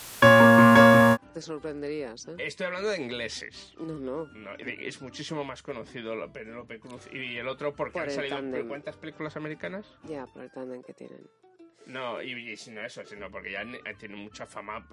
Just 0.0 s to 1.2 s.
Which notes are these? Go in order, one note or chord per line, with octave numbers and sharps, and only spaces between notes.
A#2 C#5
A#3
A#2
A#3 C#5
A#2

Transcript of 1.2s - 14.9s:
Te sorprenderías, ¿eh? Estoy hablando de ingleses. No, no. No, es muchísimo más conocido la Penélope Cruz y el otro porque Por han salido tándem. ¿cuántas películas americanas? Ya, por el tándem que tienen. No, y, y si no eso, sino porque ya ne- tiene mucha fama.